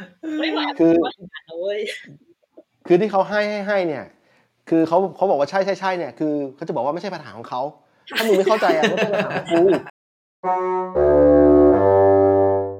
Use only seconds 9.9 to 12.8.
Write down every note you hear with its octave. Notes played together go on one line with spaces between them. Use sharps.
F#3
D2
G2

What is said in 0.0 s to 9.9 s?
ไม่ว่าคือว่าอย่างนั้นนะเว้ยคือที่เขาให้ให้ให้เนี่ยคือเขาเขาบอกว่าใช่ใช่ใช่เนี่ยคือเขาจะบอกว่าไม่ใช่ปัญหาของเขาถ้ามึงไม่เข้าใจอะก็เป็นปัญหาของกู